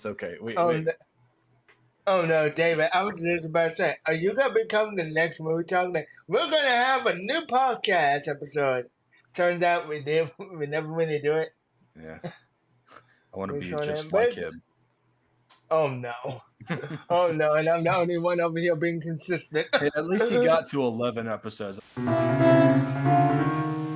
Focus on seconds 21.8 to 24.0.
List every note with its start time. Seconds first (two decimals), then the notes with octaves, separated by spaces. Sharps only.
21.97 B2
22.07 A#2 E4
22.18 B2
22.29 C#3
22.40 C3 E4
22.50 C#3
22.60 C3
22.95 C#3
23.06 D3 F4
23.30 D3
23.39 D#3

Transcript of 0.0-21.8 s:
okay. We, Oh we- no! Oh no, David! I was just about to say, are you gonna become the next movie talk? Like, we're gonna have a new podcast episode. Turns out we did. We never really do it. Yeah. I want to be just like best. him. Oh no! Oh no! And I'm the only one over here being consistent. Hey, at least he got to eleven episodes.